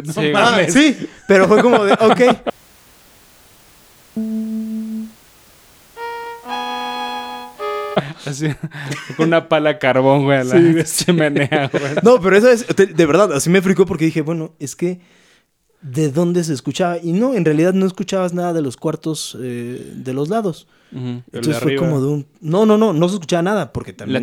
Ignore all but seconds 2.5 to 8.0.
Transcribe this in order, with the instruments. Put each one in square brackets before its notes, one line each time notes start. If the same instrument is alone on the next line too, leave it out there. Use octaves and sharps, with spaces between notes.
[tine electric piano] A3
[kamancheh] A#4
B3 G#5
G#4 D5